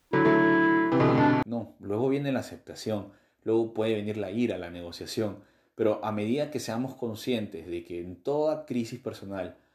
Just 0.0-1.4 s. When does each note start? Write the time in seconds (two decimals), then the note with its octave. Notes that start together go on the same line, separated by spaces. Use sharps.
0.13 D3 F#3 E4
0.25 F#3 A3
0.92 C3 E3
1.00 B2 D3
1.08 A2 C3
1.17 B2 D4